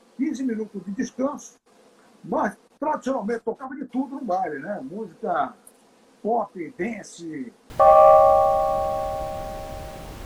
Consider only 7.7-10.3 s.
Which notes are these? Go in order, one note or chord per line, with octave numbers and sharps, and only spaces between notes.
C#5 D#5 G5 C#6 D6